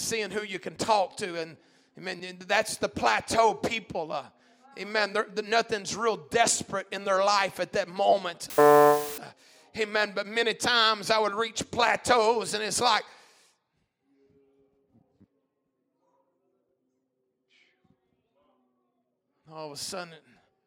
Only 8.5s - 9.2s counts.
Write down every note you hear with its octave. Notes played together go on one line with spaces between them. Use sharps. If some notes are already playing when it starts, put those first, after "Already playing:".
D3